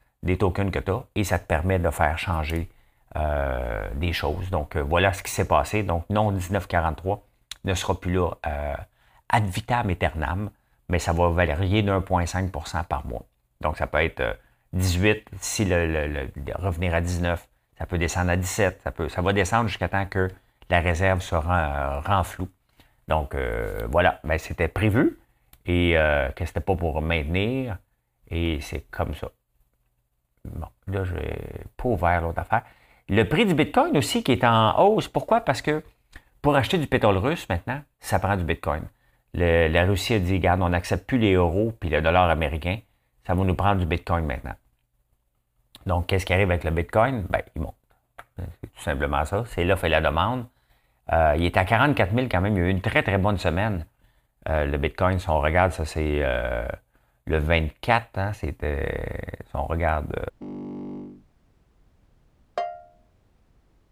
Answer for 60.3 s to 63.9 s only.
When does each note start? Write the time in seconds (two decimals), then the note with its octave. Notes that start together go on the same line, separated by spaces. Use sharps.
60.41 G1
62.58 D#5 F5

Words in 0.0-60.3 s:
des tokens que tu as et ça te permet de faire changer euh, des choses. Donc, euh, voilà ce qui s'est passé. Donc, non 1943 ne sera plus là euh, ad vitam aeternam, mais ça va varier de 1,5% par mois. Donc, ça peut être 18 si le, revenir à 19, ça peut descendre à 17, ça, peut, ça va descendre jusqu'à temps que la réserve sera rend, floue. Donc, voilà, ben, c'était prévu et que c'était pas pour maintenir. Et c'est comme ça. Bon, là, je n'ai pas ouvert l'autre affaire. Le prix du Bitcoin aussi qui est en hausse. Pourquoi? Parce que pour acheter du pétrole russe maintenant, ça prend du Bitcoin. la Russie a dit, regarde, on n'accepte plus les euros puis le dollar américain. Ça va nous prendre du Bitcoin maintenant. Donc, qu'est-ce qui arrive avec le Bitcoin? Ben, il monte. C'est tout simplement ça. C'est l'offre et la demande. Euh, il est à 44 000 quand même. Il y a eu une très, très bonne semaine. Euh, le Bitcoin, si on regarde, ça c'est euh, le 24, hein, c'était, si on regarde